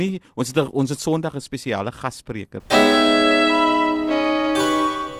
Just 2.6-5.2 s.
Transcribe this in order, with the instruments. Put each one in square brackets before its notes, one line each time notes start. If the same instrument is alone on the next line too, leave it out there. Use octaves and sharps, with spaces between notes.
[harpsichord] G#3 B3 G4 [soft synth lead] D#4 [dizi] C#5 [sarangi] E5
[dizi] B5
[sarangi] C#4 [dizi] D#5
[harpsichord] G4 B4 [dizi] C#6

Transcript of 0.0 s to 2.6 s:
nie ons het ons het Sondag 'n spesiale gasspreker.